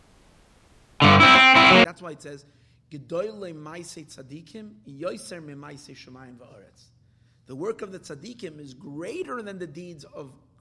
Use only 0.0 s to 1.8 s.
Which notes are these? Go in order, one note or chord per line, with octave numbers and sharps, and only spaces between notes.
G2 D3
C4 E4
C4
C4 E4
F#3 A#3